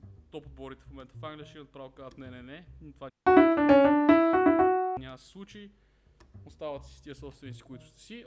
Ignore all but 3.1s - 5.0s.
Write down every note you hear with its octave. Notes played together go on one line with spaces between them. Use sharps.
F#4
E4
D4
C#4
D4
E4
F#4
E4
F#4